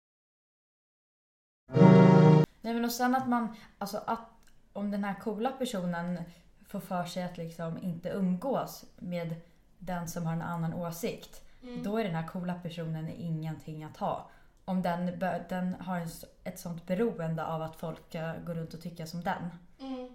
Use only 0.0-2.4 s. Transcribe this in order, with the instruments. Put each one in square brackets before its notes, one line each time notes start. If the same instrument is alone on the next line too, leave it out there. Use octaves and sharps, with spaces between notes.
[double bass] C3 F#3 [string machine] D#3 A#4